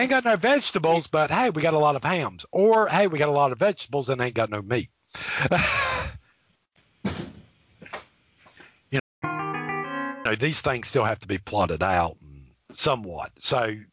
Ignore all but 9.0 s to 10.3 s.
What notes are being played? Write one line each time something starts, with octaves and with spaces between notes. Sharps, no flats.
D#3 F4
G4
B3 G#4
G4
C#4 C5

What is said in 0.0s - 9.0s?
ain't got no vegetables, but hey, we got a lot of hams. Or hey, we got a lot of vegetables and ain't got no meat. you